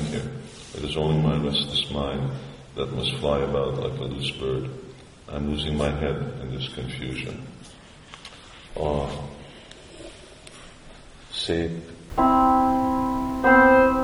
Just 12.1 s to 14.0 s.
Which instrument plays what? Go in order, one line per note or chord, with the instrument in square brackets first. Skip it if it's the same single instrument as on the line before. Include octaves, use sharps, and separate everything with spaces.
[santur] C4 E4
[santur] B3 C4 [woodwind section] C5